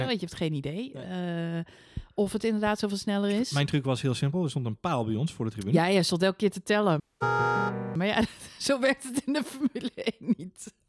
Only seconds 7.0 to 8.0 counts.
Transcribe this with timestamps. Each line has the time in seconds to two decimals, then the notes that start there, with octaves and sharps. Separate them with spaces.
7.21 B2 G#4 A#4
7.39 B2
7.55 G3
7.72 A#3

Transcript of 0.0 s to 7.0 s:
Nee. Want je hebt geen idee of het inderdaad zoveel sneller is. Mijn truc was heel simpel. Er stond een paal bij ons voor de tribune. Ja, jij stond elke keer te tellen.